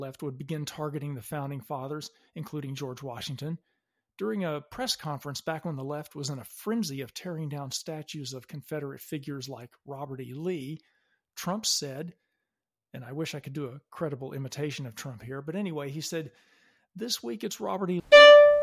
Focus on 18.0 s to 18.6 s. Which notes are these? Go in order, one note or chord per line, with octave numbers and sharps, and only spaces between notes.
D5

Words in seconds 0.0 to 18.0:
left would begin targeting the founding fathers, including George Washington, during a press conference back when the left was in a frenzy of tearing down statues of Confederate figures like Robert E. Lee, Trump said, and I wish I could do a credible imitation of Trump here, but anyway, he said, This week it's Robert E.